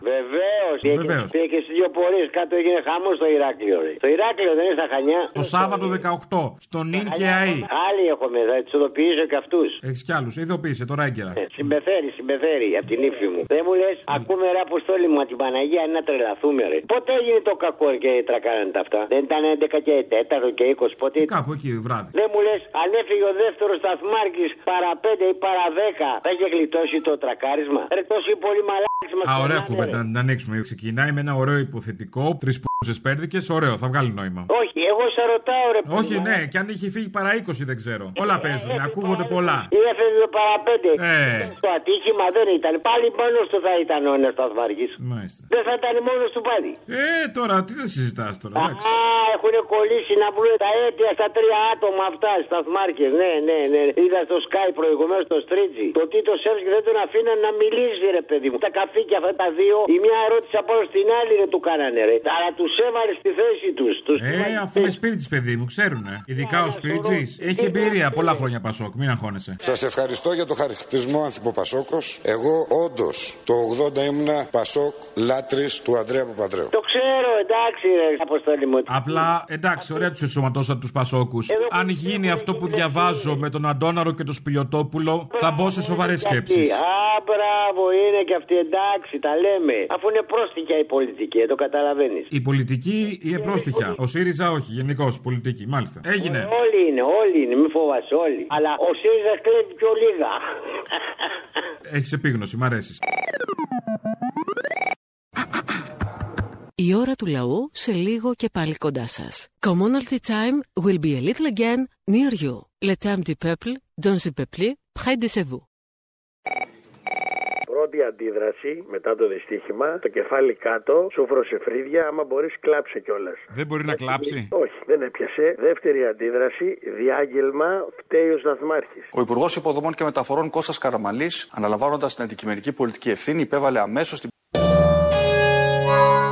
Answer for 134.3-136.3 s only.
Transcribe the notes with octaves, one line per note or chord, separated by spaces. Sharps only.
D#2 F3 D5
C#3 G#4
G#3 C#5 B5